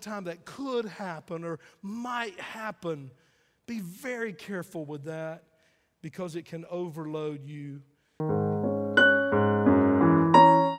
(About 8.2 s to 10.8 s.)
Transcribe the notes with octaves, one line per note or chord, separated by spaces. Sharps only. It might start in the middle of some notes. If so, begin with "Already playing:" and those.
Already playing: D#3
G#2
C#4
C#4 F#6
G#2
F#2
E3
C#4 A#5